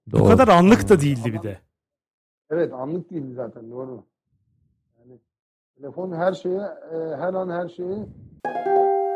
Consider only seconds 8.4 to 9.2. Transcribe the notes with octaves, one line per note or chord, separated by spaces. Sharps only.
G#5
F5
G4
F5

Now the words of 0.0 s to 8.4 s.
Doğru. Bu kadar anlık da değildi bir de. Evet anlık değildi zaten doğru. Yani telefon her şeye e, her an her şeyi